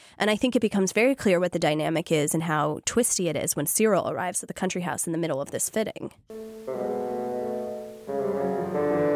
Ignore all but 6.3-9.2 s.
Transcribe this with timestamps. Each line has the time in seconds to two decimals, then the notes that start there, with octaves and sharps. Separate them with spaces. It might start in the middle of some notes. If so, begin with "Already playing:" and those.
Already playing: A3
6.67 C3
6.75 B2 G#3
7.08 A3
7.42 A3
8.07 C#3 G#3
8.20 C3 G3
8.33 C#3
8.41 F#3
8.58 F3
8.74 D3 F3
8.91 E3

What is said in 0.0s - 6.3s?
And I think it becomes very clear what the dynamic is and how twisty it is when Cyril arrives at the country house in the middle of this fitting.